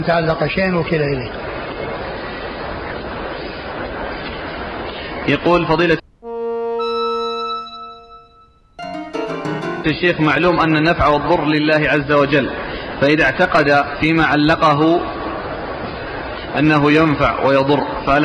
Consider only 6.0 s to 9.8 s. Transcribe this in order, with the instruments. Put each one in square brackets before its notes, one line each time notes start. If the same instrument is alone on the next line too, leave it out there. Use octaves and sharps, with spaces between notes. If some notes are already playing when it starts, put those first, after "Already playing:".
[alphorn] A#3
[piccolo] E6
[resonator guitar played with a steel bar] F#2 F5
D#4
C#4 E4 A4 A#4 C#5 D#5
E3 C4 C#4 G4 D5
B2 D#3 F#3 G3 D#4 G#4
F3 A3 B3 E4 F4 G4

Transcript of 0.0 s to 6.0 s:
تعلق شيء وكل إليه يقول فضيلة